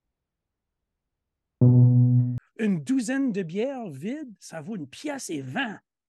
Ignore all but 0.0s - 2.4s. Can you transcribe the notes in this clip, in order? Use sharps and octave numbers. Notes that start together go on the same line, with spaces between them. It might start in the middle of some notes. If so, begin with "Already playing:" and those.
B2